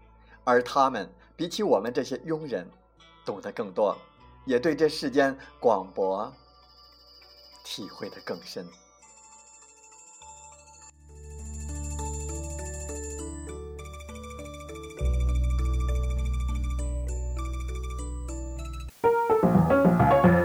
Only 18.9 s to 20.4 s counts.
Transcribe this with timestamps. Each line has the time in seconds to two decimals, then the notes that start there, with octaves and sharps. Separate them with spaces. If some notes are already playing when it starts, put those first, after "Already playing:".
19.04 A#4
19.30 A4
19.43 A#1
19.55 E2
19.70 C#4
19.85 A#1
19.99 C#2
20.11 C#5
20.24 F2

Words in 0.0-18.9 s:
而他们比起我们这些庸人，懂得更多，也对这世间广博体会的更深。